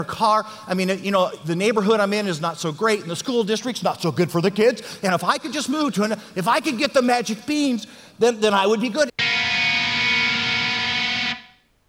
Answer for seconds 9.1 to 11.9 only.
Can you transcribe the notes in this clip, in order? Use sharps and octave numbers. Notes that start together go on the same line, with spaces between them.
A#3 B3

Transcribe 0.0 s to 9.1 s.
car, I mean, eh, you know, the neighborhood I'm in is not so great and the school district's not so good for the kids. And if I could just move to an, if I could get the magic beans, then, then I would be good.